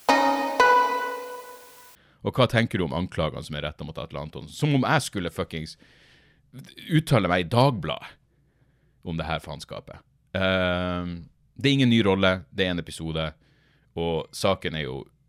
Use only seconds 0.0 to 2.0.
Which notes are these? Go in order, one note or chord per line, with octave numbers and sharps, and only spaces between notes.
C#4 D#4
B4